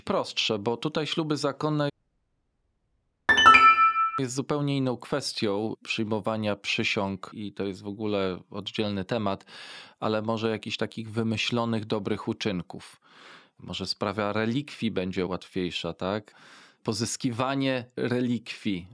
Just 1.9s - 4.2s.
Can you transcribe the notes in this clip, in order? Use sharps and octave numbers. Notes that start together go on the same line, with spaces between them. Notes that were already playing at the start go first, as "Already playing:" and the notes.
A6
F#7
E6
D7